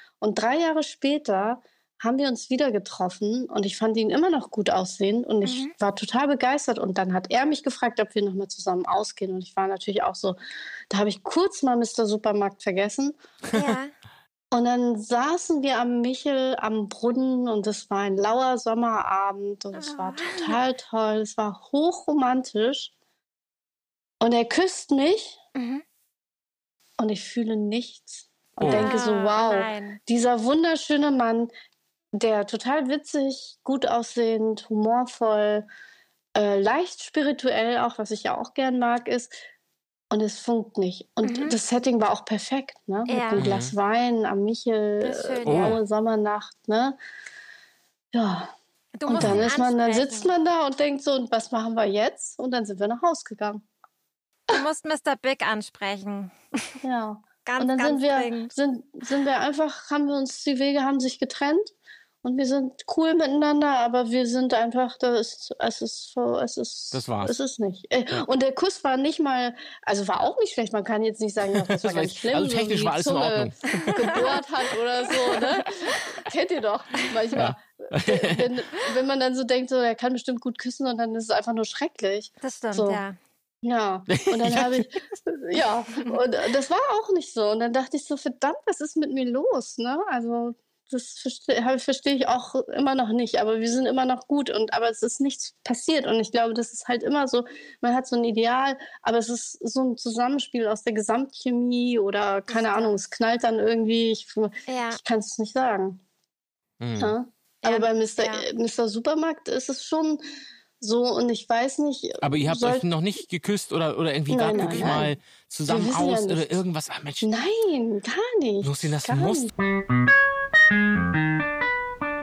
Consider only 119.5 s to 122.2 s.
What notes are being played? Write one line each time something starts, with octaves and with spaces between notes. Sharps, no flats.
G3
B2
C#5
D#5
G#3
F2
D#3
D4
B4
D4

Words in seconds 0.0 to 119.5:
Und drei Jahre später haben wir uns wieder getroffen und ich fand ihn immer noch gut aussehen und ich war total begeistert. Und dann hat er mich gefragt, ob wir nochmal zusammen ausgehen. Und ich war natürlich auch so, da habe ich kurz mal Mr. Supermarkt vergessen. Ja. Und dann saßen wir am Michel am Brunnen und es war ein lauer Sommerabend und es war total toll. Es war hochromantisch. Und er küsst mich Mhm. und ich fühle nichts. Und Oh. denke so, Ah, wow, Nein. dieser wunderschöne Mann, der total witzig, gut aussehend, humorvoll, äh, leicht spirituell auch, was ich ja auch gern mag, ist. Und es funkt nicht. Und Mhm. das Setting war auch perfekt, ne? Ja. Mit einem Glas Wein am Michel, ist schön, äh, ja. Sommernacht, ne? Ja. Du Und dann ist man, dann sitzt man da und denkt so, und was machen wir jetzt? Und dann sind wir nach Hause gegangen. Du musst Mr. Big ansprechen. Ja. Ganz, und dann ganz sind wir, dringend. sind, sind wir einfach, haben wir uns, die Wege haben sich getrennt und wir sind cool miteinander, aber wir sind einfach, das ist, es ist, so- es ist, Das war's. Es ist nicht. Äh, Und der Kuss war nicht mal, also war auch nicht schlecht. Man kann jetzt nicht sagen, ja, das war Das war ganz nicht- schlimm. also so technisch wie war die alles in Ordnung. Gebohrt hat oder so, ne? Kennt ihr doch manchmal. Wenn, wenn man dann so denkt, so, er kann bestimmt gut küssen und dann ist es einfach nur schrecklich. Das stimmt, So. ja. Ja, und dann habe ich, ja, und das war auch nicht so. Und dann dachte ich so, verdammt, was ist mit mir los, ne? Also, das verstehe versteh ich auch immer noch nicht, aber wir sind immer noch gut und aber es ist nichts passiert und ich glaube, das ist halt immer so, man hat so ein Ideal, aber es ist so ein Zusammenspiel aus der Gesamtchemie oder keine Ahnung, es knallt dann irgendwie, ich, Ja. ich kann es nicht sagen. Mhm. Ja? Aber Ja, bei Mr. ja. äh, Mr. Supermarkt ist es schon so und ich weiß nicht. Aber ihr habt soll- euch noch nicht geküsst oder, oder irgendwie Nein, nein, wirklich nein. mal zusammen wissen ja aus oder irgendwas. Ah, Mensch, Nein, gar nicht. Lucien, das gar musst nicht.